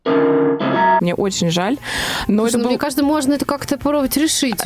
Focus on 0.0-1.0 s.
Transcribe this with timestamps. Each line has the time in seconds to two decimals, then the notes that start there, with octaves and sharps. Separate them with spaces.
0.06 D3 D#3 A#3 C#4 D4 A#4
0.60 C#3 G#3 A3 C4 E4
0.73 F#4 E5 A#5